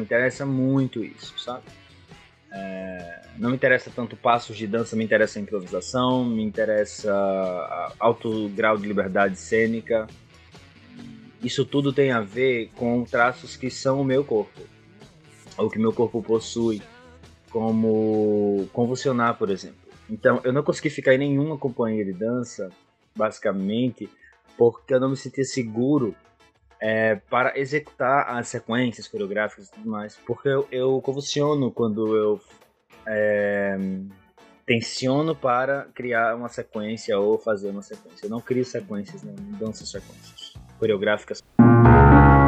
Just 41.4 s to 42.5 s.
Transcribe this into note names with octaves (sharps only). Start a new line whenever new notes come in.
A#2
C#2
C#4